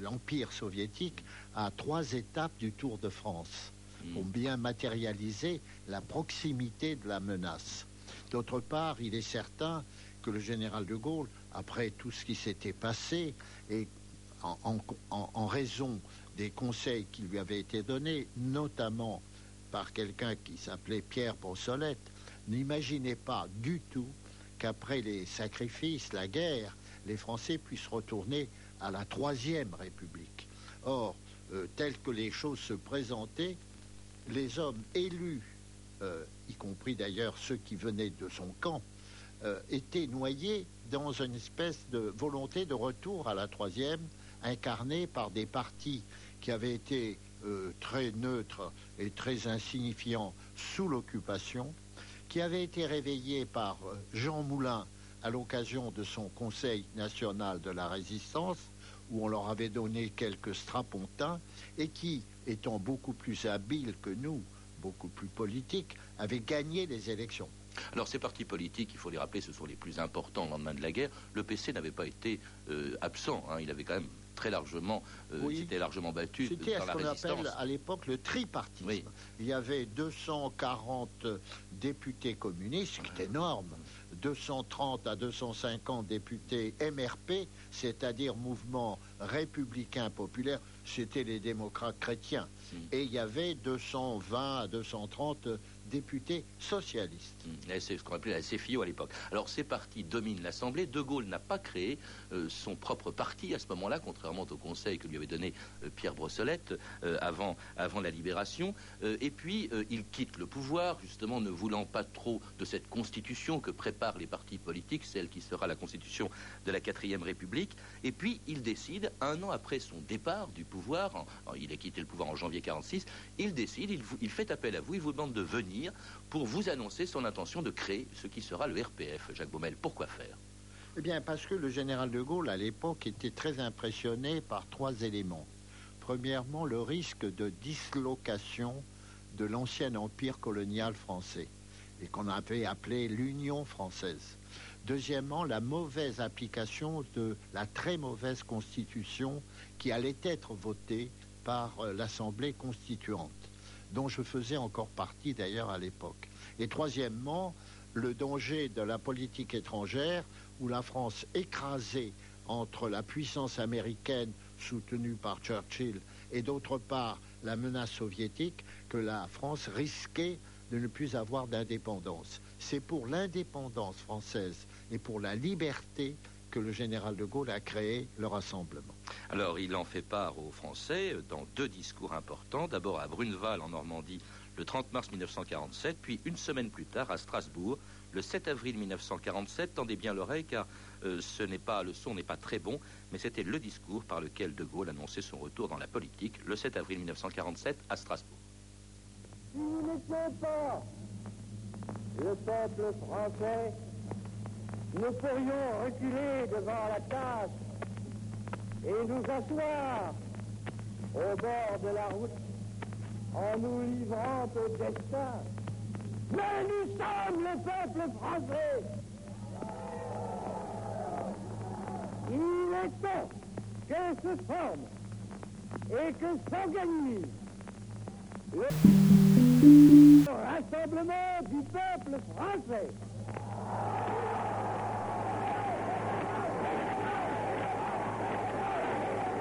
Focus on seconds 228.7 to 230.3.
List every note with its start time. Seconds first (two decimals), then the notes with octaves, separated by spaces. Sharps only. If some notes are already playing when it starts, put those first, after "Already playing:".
Already playing: D#3
228.84 G3
229.10 G3
229.37 B3
229.63 D4
229.89 D4